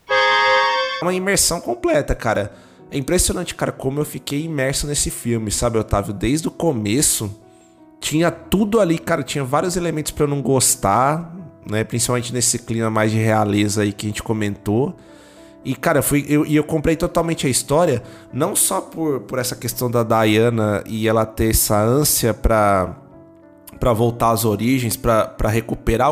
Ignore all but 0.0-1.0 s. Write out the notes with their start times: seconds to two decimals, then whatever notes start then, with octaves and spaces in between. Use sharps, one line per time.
0.11 G#4 C5 A#5 C#6 G6 A6